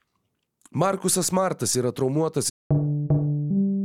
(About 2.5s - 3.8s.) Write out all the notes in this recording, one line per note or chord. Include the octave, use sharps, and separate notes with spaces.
D3
D3
G3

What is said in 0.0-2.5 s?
Markusas Martas yra traumuotas,